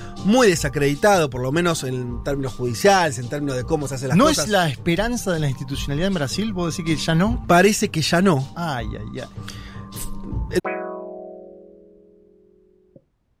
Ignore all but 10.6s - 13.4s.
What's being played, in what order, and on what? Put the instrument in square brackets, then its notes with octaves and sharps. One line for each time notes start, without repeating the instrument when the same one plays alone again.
[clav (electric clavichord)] F#3 G#3 E4 F#4 B4 D#5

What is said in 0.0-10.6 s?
muy desacreditado, por lo menos en términos judiciales, en términos de cómo se hacen las ¿No cosas. es la esperanza de la institucionalidad en Brasil? ¿Vos decís que ya no? Parece que ya no. Ay, ay, ay.